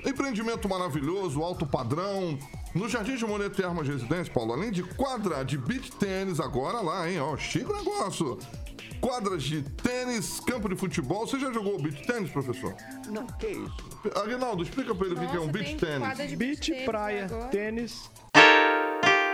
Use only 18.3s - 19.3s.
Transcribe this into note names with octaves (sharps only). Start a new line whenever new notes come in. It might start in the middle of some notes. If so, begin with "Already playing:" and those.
D#4 F4 G4 A4 A#4 C#5
F4 G4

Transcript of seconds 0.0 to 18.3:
Empreendimento maravilhoso, alto padrão. No Jardim de Monet Termas Residência, Paulo, além de quadra de beach tênis, agora lá, hein? Ó, chique negócio. Quadras de tênis, campo de futebol. Você já jogou beach tênis, professor? Não, que isso? Aguinaldo, explica pra ele o que é um beach tênis. Beach, praia, agora. tênis,